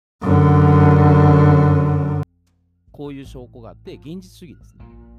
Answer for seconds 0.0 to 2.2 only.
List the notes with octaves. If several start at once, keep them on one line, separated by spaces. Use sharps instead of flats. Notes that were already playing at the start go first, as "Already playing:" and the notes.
F#2 D3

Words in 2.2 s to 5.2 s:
こういう証拠があって、現実主義ですね。